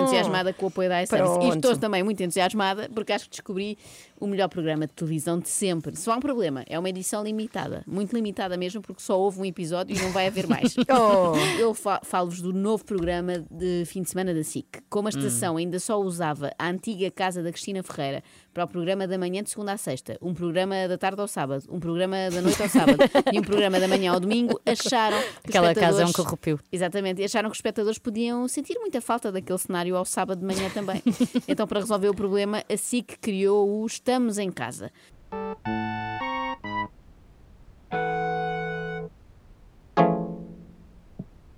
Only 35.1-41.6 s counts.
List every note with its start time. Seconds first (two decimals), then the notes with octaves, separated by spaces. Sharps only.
35.32 G3 A4
35.65 A2 F#5 A5
36.21 C4 A#5 C#6
36.64 G#2 B5
37.92 E3 A4 B4 F#5
39.97 E3 F3 A3 C#4 F4 G#4